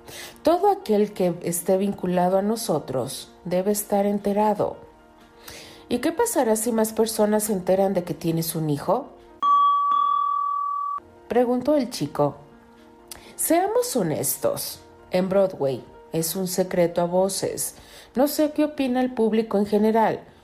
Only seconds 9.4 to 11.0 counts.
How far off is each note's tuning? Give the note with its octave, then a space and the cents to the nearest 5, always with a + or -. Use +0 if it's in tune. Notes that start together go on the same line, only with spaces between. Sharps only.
D6 -45
D6 +15